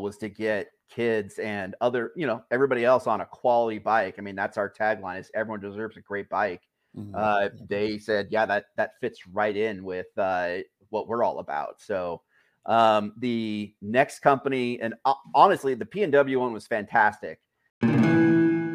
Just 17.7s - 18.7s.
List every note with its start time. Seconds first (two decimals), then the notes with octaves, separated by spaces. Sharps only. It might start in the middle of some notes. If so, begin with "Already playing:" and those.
17.83 A#2
17.88 D#3
17.93 C#3
17.98 A2
18.03 E3